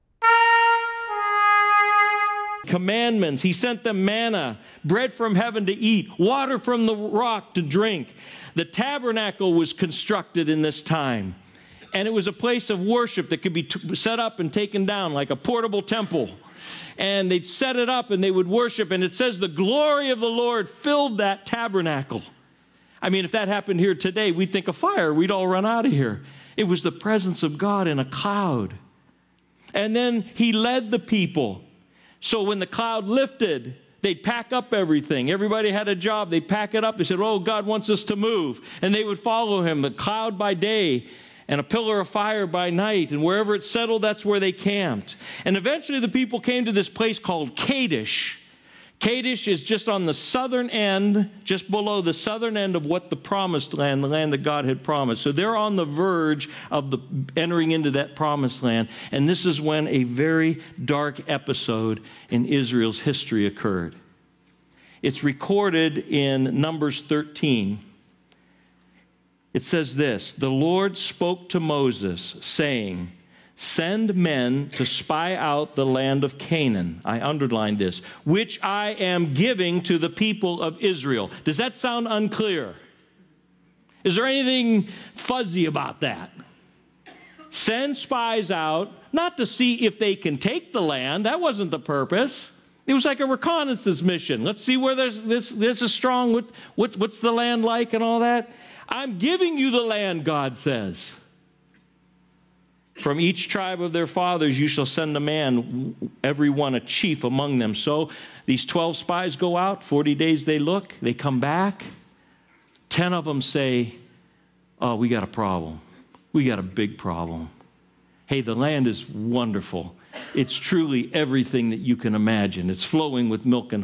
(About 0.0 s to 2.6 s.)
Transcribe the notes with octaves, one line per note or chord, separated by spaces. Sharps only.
A#4
G#4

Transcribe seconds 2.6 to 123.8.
commandments. He sent them manna, bread from heaven to eat, water from the rock to drink. The tabernacle was constructed in this time. And it was a place of worship that could be t- set up and taken down like a portable temple. And they'd set it up and they would worship. And it says the glory of the Lord filled that tabernacle. I mean, if that happened here today, we'd think of fire. We'd all run out of here. It was the presence of God in a cloud. And then he led the people. So when the cloud lifted, they'd pack up everything. Everybody had a job. They'd pack it up. They said, Oh, God wants us to move. And they would follow him, the cloud by day and a pillar of fire by night. And wherever it settled, that's where they camped. And eventually the people came to this place called Kadesh. Kadesh is just on the southern end, just below the southern end of what the promised land, the land that God had promised. So they're on the verge of the entering into that promised land. And this is when a very dark episode in Israel's history occurred. It's recorded in Numbers 13. It says this The Lord spoke to Moses, saying, Send men to spy out the land of Canaan. I underlined this, which I am giving to the people of Israel. Does that sound unclear? Is there anything fuzzy about that? Send spies out, not to see if they can take the land. That wasn't the purpose. It was like a reconnaissance mission. Let's see where there's this, this is strong. What, what, what's the land like and all that? I'm giving you the land, God says. From each tribe of their fathers you shall send a man, every one a chief among them. So these 12 spies go out, 40 days they look, they come back. 10 of them say, Oh, we got a problem. We got a big problem. Hey, the land is wonderful. It's truly everything that you can imagine. It's flowing with milk and